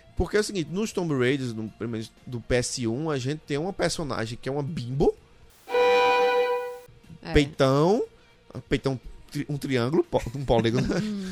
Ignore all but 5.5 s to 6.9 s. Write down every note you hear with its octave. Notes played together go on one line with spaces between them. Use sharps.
B4 G5